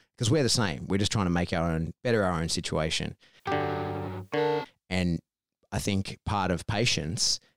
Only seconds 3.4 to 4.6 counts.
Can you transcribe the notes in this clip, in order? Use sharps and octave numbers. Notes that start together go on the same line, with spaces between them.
G2 D3 F#3 G4
D3 C#4 A#4 A5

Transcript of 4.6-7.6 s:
And I think part of patience